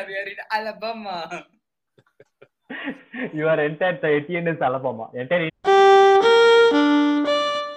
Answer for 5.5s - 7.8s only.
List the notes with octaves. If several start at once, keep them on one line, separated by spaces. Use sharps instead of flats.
G4
A#4
D4
D5